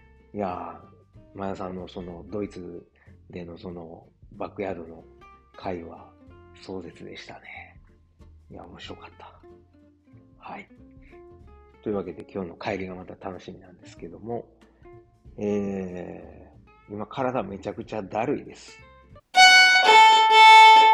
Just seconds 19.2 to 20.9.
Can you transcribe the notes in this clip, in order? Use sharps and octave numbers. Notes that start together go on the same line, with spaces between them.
F#5
A4
A4